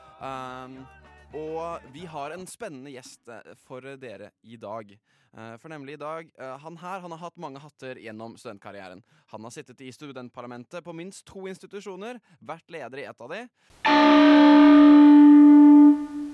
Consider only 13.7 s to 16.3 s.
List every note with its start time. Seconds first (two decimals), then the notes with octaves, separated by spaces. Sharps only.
13.86 D4 D#5 A5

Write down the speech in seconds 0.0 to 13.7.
Um, og vi har en spennende gjest øh, for dere i dag. Uh, for nemlig i dag uh, Han her han har hatt mange hatter gjennom studentkarrieren. Han har sittet i studentparlamentet på minst to institusjoner, vært leder i ett av de.